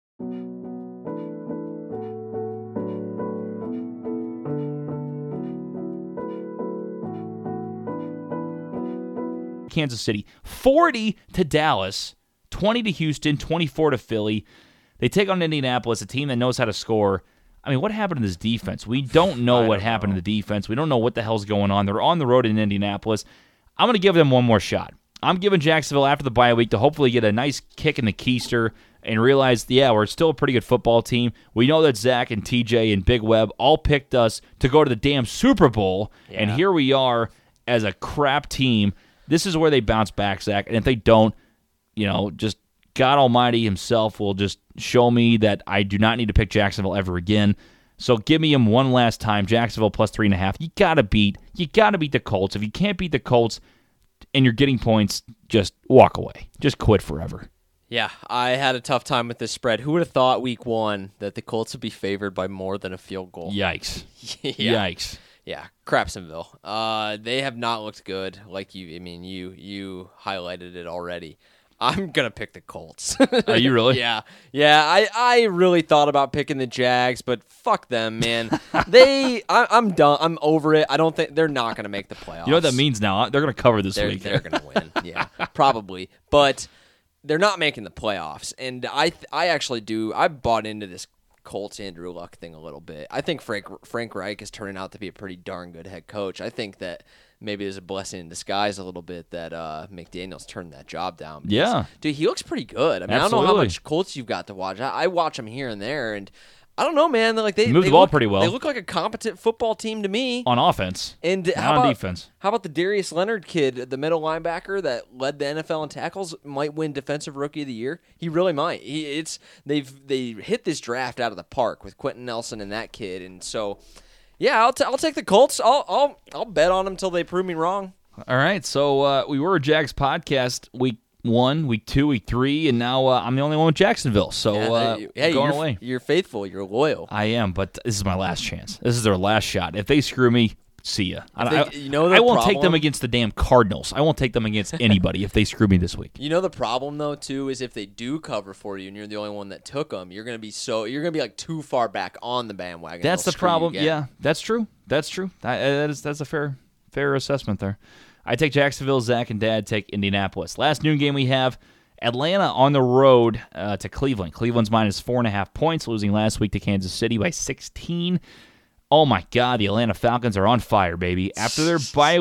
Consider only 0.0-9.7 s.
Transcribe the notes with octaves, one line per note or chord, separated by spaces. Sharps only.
B2 F#3 B3
B2 F#3 B3
E3 A3 D4 B4
E3 A3 D4 B4
A2 A3 F#4 A4
A2 A3 F#4 A4
A2 F#3 D4 B4
A2 F#3 D4 B4
B2 B3 E4 A4
B2 B3 E4 A4
D3 B3 D4 A4
D3 B3 D4 A4
F#3 B3 E4
F#3 B3 E4
F#3 A3 E4 B4
F#3 A3 E4 B4
A2 E3 A3 F#4
A2 E3 A3 F#4
E3 B3 D4 B4
E3 B3 D4 B4
F#3 B3 E4 B4
F#3 B3 E4 B4